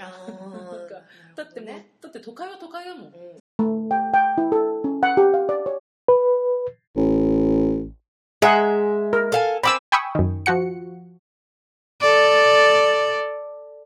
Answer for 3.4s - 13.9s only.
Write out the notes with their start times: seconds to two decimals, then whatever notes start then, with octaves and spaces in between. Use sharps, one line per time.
3.59 A3
3.91 G5
4.14 G5
4.38 E4
4.52 A4
4.84 C#4
5.03 F#5
5.17 G4
5.34 F5
5.49 D5
5.66 C#5
6.08 B4
6.96 A1
8.42 G#3 G#4 E5 F#5 A#5
9.13 A#4
9.32 A4 F5 G#5
9.64 C4 G5 G#5 B5 D6 E6
9.92 G5 G#5 B5 C#6 D#6 E6
10.15 F#2 D#3
10.46 F3 F#4 F#5 C#7
12.01 A4 D5